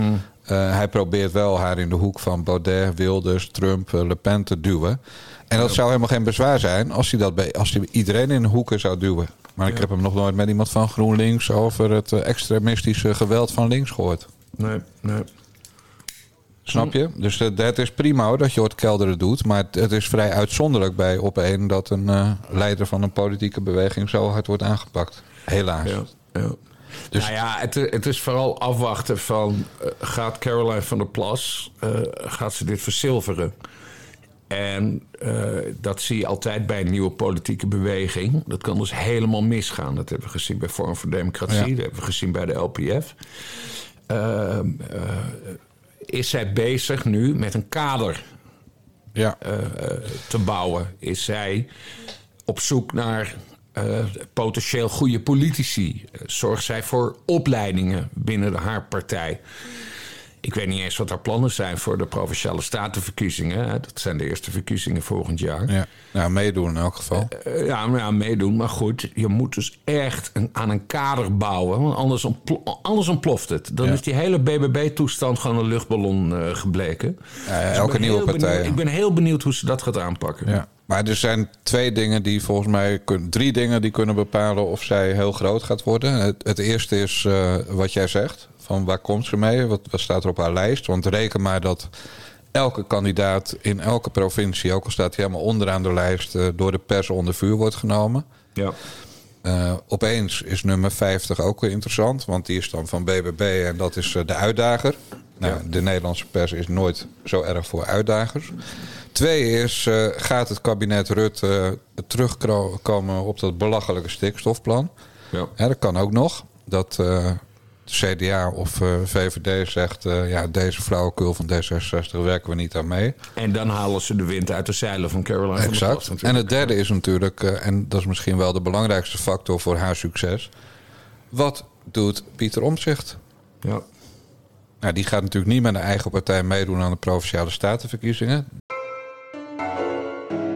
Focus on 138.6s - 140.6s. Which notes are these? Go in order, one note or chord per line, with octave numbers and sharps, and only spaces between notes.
C5 E6 C7 D7
D4
F#2 E5 F#5 A5 C7
F4 A4 B4 C#5 F#6
C#5
G#2 E3 C#4 E4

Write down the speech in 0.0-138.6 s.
Eh, hij probeert wel haar in de hoek van Baudet, Wilders, Trump, eh, Le Pen te duwen. En dat zou helemaal geen bezwaar zijn als hij, dat bij, als hij iedereen in de hoeken zou duwen. Maar ik heb hem nog nooit met iemand van GroenLinks over het eh, extremistische geweld van links gehoord. Nee, nee. Snap je? Dus het is prima hoor, dat Kelder het doet. Maar het, het is vrij uitzonderlijk bij op een dat een leider van een politieke beweging zo hard wordt aangepakt. Helaas. Ja, ja. Dus- nou ja, het, het is vooral afwachten van... eh, gaat Caroline van der Plas, eh, gaat ze dit verzilveren? En eh, dat zie je altijd bij een nieuwe politieke beweging. Dat kan dus helemaal misgaan. Dat hebben we gezien bij Vorm voor Democratie. Ja. Dat hebben we gezien bij de LPF. Ehm, eh, is zij bezig nu met een kader Ja. te bouwen? Is zij op zoek naar eh, potentieel goede politici? Eh, zorgt zij voor opleidingen binnen haar partij? Ik weet niet eens wat haar plannen zijn voor de provinciale statenverkiezingen. Dat zijn de eerste verkiezingen volgend jaar. ja. Nou, meedoen in elk geval. Eh, ja, maar ja, meedoen. Maar goed, je moet dus echt een, aan een kader bouwen. Want anders, anders ontploft het. Dan Ja. is die hele BBB-toestand gewoon een luchtballon gebleken. Ja, Dus elke nieuwe partij, benieuwd- ik ben heel benieuwd hoe ze dat gaat aanpakken. Ja. Maar er zijn twee dingen die volgens mij drie dingen die kunnen bepalen of zij heel groot gaat worden. Het, het eerste is eh, wat jij zegt. Van waar komt ze mee? Wat, wat staat er op haar lijst? Want reken maar dat elke kandidaat in elke provincie, ook al staat hij helemaal onderaan de lijst, eh, door de pers onder vuur wordt genomen. Ja. Eh, opeens is nummer 50 ook weer interessant, want die is dan van BBB en dat is de uitdager. Nou, De Nederlandse pers is nooit zo erg voor uitdagers. Twee is, eh, gaat het kabinet Rutte eh, terugkomen op dat belachelijke stikstofplan? Ja. Ja, dat kan ook nog. Dat eh, de CDA of VVD zegt, ja, deze flauwekul van D66 werken we niet aan mee. En dan halen ze de wind uit de zeilen van Caroline van. Exact. En het derde is natuurlijk, en dat is misschien wel de belangrijkste factor voor haar succes. Wat doet Pieter Omtzigt? Ja. Nou, die gaat natuurlijk niet met een eigen partij meedoen aan de provinciale statenverkiezingen.